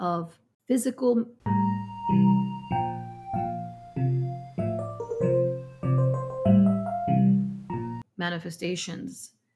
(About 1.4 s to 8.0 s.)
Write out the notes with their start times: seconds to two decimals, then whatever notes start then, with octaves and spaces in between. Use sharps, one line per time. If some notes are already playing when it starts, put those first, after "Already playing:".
1.46 A2 G3 A#5
2.09 C3 E3 G3
2.71 A#2 F3 G5
3.33 A#2 F3 F5
3.96 C3 F3
4.58 A2 F3 E5
4.79 D5
5.00 A#4
5.11 A#4
5.21 C3 F3 C5
5.83 C3 F3 D5
5.98 C5
6.14 C5
6.30 C5
6.45 A2 G3 E5
6.66 E5
6.86 F5
7.08 C3 E3 G3
7.70 A#2 F3 A#5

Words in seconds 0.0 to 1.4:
of physical